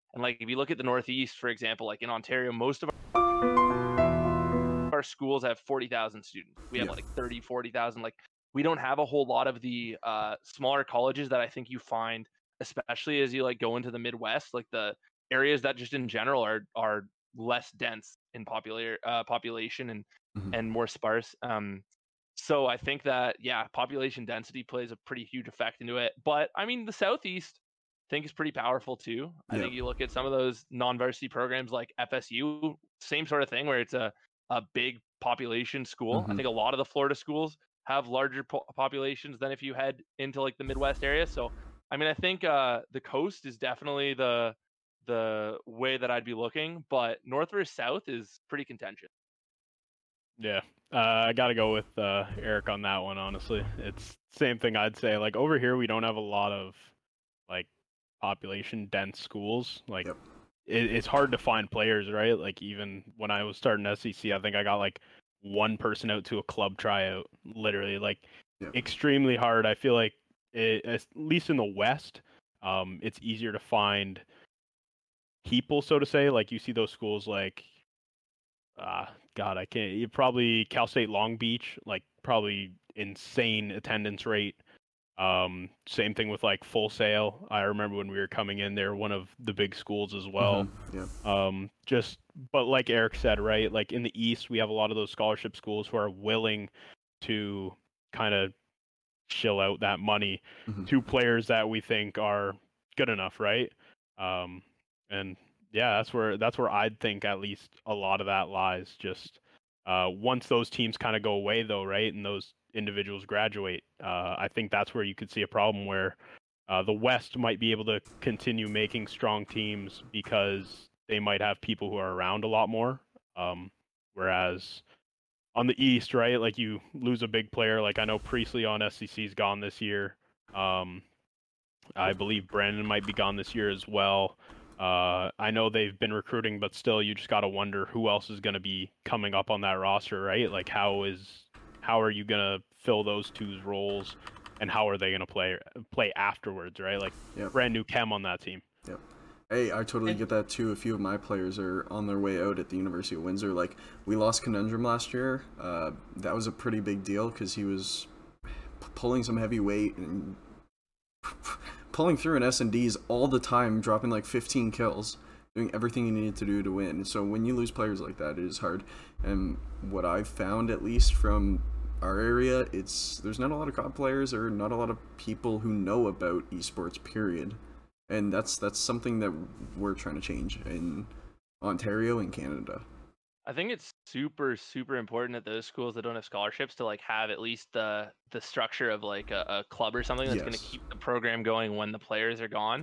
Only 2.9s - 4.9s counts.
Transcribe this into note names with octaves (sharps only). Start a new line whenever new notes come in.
F4 D6
B3
C6
B2
E2 E5
F4
B3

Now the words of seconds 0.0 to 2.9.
And like if you look at the Northeast, for example, like in Ontario, most of